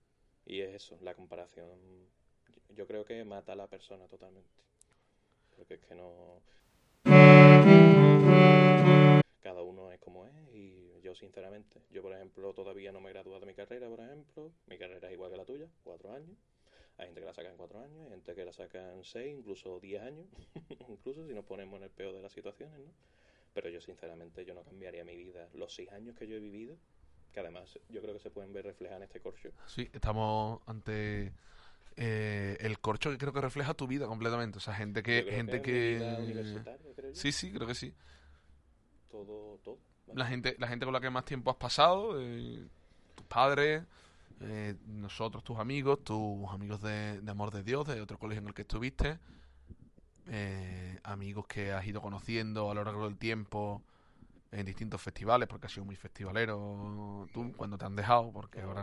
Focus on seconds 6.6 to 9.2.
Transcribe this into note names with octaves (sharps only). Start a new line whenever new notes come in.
D3 F#3
E3 G3
D3
D3 F#3
D3 F#3